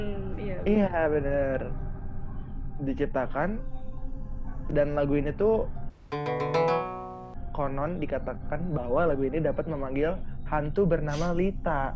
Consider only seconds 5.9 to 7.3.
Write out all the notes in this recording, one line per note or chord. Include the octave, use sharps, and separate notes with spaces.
D3
B2
D3
E3
F#3